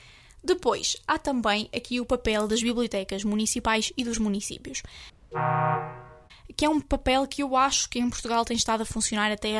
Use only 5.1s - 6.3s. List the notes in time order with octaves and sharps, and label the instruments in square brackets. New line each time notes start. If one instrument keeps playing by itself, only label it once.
[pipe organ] B2 D#3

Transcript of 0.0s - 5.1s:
Depois, há também aqui o papel das bibliotecas municipais e dos municípios,